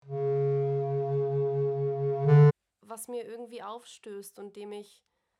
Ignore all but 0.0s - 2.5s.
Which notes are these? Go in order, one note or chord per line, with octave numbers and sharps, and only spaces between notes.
C#3
D3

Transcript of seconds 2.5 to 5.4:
was mir irgendwie aufstößt und dem ich